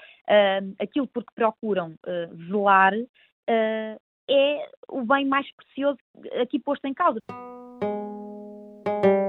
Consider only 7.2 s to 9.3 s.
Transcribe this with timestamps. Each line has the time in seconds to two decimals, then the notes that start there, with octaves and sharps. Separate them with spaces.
7.29 B3
7.82 G#3
8.86 G#3
9.03 G3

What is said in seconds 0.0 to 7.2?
uh, aquilo por que procuram velar é o bem mais precioso aqui posto em causa.